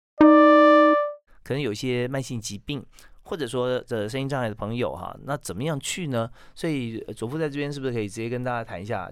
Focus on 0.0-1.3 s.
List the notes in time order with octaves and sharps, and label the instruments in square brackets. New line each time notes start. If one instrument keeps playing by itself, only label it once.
[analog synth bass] D#4 [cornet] D5